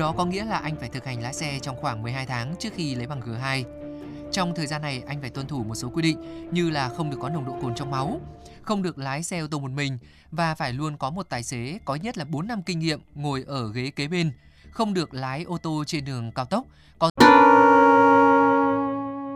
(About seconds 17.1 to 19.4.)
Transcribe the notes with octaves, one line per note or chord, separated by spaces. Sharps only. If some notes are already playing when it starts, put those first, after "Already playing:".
C#4 D4 A#4 B4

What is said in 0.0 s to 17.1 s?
đó có nghĩa là anh phải thực hành lái xe trong khoảng 12 tháng trước khi lấy bằng G2. Trong thời gian này, anh phải tuân thủ một số quy định như là không được có nồng độ cồn trong máu, không được lái xe ô tô một mình và phải luôn có một tài xế có nhất là 4 năm kinh nghiệm ngồi ở ghế kế bên, không được lái ô tô trên đường cao tốc có